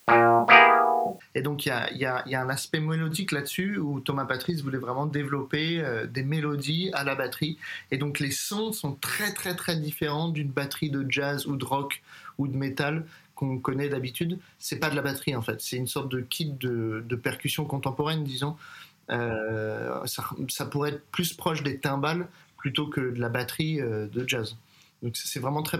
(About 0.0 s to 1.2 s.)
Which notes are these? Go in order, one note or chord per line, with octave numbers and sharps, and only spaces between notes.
A#2 A#3
A#3 B3 E4 G4 G#4 A#4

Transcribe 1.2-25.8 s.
Et donc il y a, y, a, un aspect mélodique là-dessus où Thomas Patrice voulait vraiment développer des mélodies à la batterie. Et donc les sons sont très très très différents d'une batterie de jazz ou de rock ou de métal qu'on connaît d'habitude. C'est pas de la batterie en fait, c'est une sorte de kit de, de percussion contemporaine, disons. Euh, ça, ça, pourrait être plus proche des timbales plutôt que de la batterie euh, de jazz. Donc c'est vraiment très